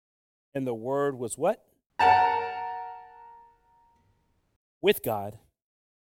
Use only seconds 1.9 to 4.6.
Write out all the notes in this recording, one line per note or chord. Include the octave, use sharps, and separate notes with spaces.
A#4 F#5 A5 A#5